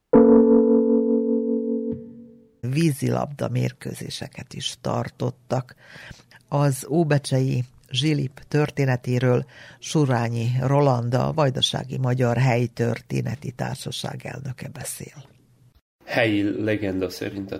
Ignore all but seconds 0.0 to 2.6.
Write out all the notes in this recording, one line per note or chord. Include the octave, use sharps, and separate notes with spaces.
A#3 C#4 A4 B4